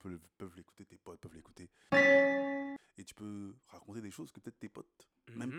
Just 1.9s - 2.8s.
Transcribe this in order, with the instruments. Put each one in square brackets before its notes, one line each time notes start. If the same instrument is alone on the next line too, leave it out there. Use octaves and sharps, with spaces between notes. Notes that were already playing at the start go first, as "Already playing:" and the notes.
[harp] C#4 A6 B6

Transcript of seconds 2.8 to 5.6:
et tu peux raconter des choses que peut-être tes potes, même Mhm.